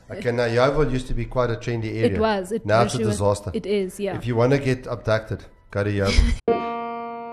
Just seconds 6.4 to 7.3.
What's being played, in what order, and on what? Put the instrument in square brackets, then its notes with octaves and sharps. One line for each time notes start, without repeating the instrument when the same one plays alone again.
[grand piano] A#3